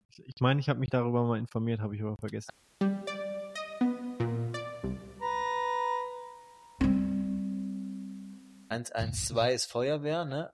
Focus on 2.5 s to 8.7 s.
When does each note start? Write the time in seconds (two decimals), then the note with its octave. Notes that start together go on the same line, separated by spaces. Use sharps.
2.81 G3
3.07 D5
3.55 D#5
3.81 B3
4.20 A#2
4.54 D5
4.83 C2
5.22 B4 A#5
6.81 G3 C4